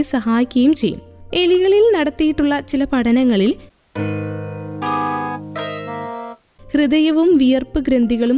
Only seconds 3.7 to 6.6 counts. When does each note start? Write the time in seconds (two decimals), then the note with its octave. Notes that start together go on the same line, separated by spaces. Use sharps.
3.95 G#2 D#3 B4
4.82 B3 G4 G#4 G#5 D#6
5.56 A#4 C5 D#5 E5
5.87 A#3